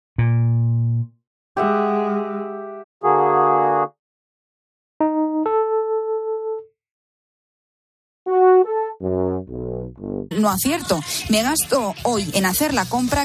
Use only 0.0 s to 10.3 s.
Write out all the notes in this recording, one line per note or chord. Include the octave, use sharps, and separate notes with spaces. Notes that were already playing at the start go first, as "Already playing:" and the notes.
A#2
G#3 G4 E5 F#5
D3 A#3 F#4 G#4
D#4
A4
F#4
A4
F#2
B1
G1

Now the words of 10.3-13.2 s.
no acierto. Me gasto hoy en hacer la compra